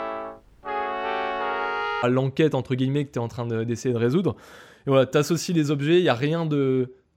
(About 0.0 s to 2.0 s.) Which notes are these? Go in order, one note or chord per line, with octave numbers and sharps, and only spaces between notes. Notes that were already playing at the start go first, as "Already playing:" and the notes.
Already playing: A3 C#4 E4 G4
A3 C#4 F#4 G#4
G4 A4
G#4 A#4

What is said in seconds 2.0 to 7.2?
à l'enquête entre guillemets que tu es en train de- d'essayer de, résoudre. Et voilà, t'associes les objets, il y a rien de